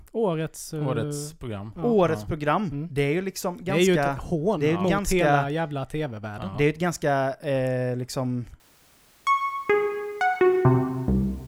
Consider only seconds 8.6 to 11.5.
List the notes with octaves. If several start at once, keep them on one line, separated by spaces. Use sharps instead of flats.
C#6
G#4
F#5
F#4
C3
C2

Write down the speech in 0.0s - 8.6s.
Årets... eh, Årets program. ja. Årets program, Mm. det är ju liksom Det ganska... är ju ett hån det är mot ganska- hela jävla tv-världen. Ja. Det är ett ganska, eh, liksom,